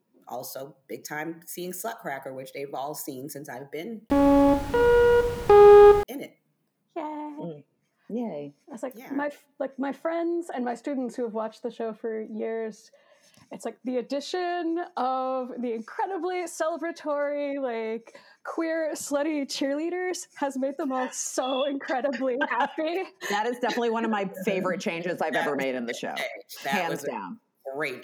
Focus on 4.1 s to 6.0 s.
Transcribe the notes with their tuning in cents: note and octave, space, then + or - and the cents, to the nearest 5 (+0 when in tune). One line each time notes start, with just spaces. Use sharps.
C#4 +20
A#4 +45
G#4 -20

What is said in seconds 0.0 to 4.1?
also big time seeing Slutcracker, which they've all seen since I've been